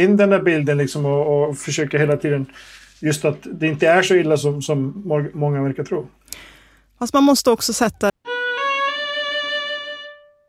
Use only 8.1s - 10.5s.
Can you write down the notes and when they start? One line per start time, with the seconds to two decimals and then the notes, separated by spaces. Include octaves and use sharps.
8.27 B4
8.58 C#5
8.88 D5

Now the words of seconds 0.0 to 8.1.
in den där bilden liksom och, och försöka hela tiden just att det inte är så illa som, som många verkar tro. Fast man måste också sätta